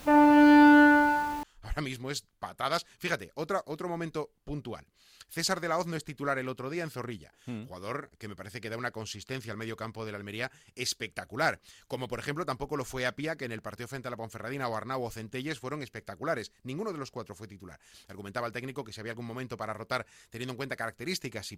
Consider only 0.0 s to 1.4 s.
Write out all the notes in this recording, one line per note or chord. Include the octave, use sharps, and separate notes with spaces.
D4